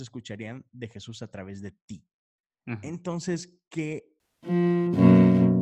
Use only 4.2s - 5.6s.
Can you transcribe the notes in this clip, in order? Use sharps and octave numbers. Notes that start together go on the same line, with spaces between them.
F3
F#2 B2 A#3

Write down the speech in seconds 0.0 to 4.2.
escucharían de Jesús a través de ti. Entonces, qué